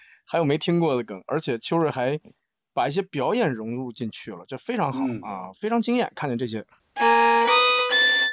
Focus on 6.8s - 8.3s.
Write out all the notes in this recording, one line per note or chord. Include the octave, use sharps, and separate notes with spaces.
A#3 G#5
B4 D#6
A6